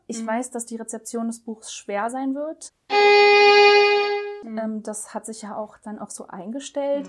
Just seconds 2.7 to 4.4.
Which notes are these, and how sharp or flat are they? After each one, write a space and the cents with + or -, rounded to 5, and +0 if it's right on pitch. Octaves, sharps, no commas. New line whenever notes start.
G#4 -20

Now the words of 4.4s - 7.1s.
Mhm. Ähm, das hat sich ja auch dann auch so eingestellt.